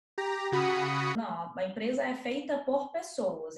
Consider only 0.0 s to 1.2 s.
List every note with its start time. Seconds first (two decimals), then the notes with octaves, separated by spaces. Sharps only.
0.18 G4 A#5
0.52 C#3 F#4 B5 D#6 C#7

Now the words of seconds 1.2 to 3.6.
Não, a empresa é feita por pessoas.